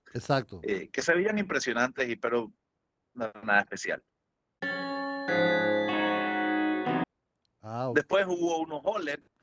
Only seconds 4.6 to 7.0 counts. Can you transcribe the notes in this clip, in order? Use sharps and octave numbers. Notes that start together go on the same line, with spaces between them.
C#4 C#5 A6
G#2 F3 G#4 F#6 G#6 B6
D#4 F#4 C#5
E2 C3 F#3 B3 D#4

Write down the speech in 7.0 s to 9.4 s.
Ah, okay. Después hubo unos OLED